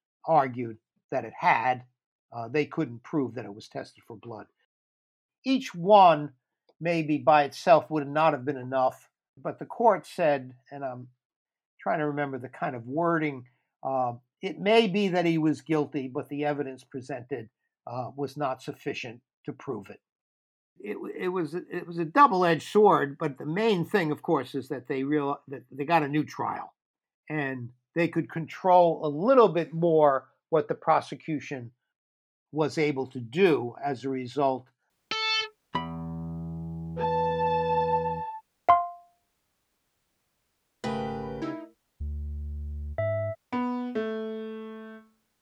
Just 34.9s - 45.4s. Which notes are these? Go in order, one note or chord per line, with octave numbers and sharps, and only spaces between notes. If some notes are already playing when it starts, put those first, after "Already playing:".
A4
E2 B5
B4 A5
F5 C6
G#1 C#3 A3 G4 A#4 B4
D#4 E4
D2
G#2 E5
B3
A3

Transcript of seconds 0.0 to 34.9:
argued that it had. Uh, they couldn't prove that it was tested for blood. each one, maybe by itself, would not have been enough. But the court said, and I'm trying to remember the kind of wording. Uh, it may be that he was guilty, but the evidence presented uh, was not sufficient to prove it. It, it was it was a double edged sword, but the main thing, of course, is that they real that they got a new trial, and they could control a little bit more what the prosecution was able to do as a result